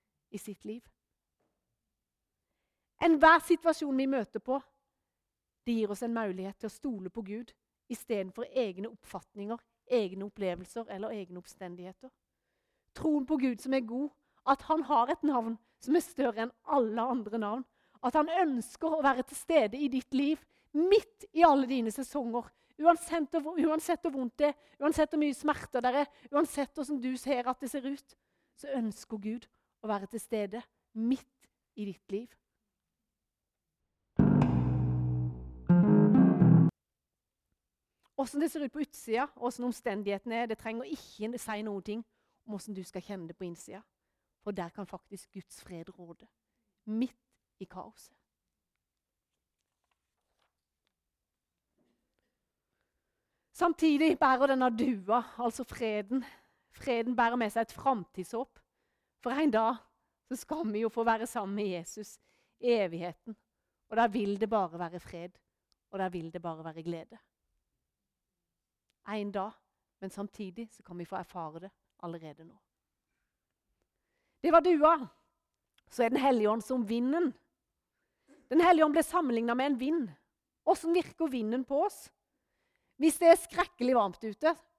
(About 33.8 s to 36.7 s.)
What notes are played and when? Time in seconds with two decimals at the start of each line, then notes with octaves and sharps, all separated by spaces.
34.19 D1 D2 G3 B3
34.46 B1
35.69 F3
35.83 D#3 G#3
36.14 F#3 C4
36.40 B2 E3 G3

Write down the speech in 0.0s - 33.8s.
i sitt liv. Enhver situasjon vi møter på, det gir oss en mulighet til å stole på Gud istedenfor egne oppfatninger, egne opplevelser eller egne oppstendigheter. Troen på Gud som er god, at han har et navn som er større enn alle andre navn. At han ønsker å være til stede i ditt liv midt i alle dine sesonger. Uansett, uansett hvor vondt det er, uansett hvor mye smerter det er, uansett hvordan du ser at det ser ut, så ønsker Gud å være til stede midt i ditt liv.